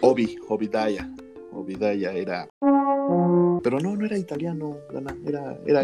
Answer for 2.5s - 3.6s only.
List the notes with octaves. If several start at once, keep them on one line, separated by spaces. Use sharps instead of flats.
C#4
F3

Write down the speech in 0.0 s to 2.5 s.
Obi, Obadiah. Obadiah era.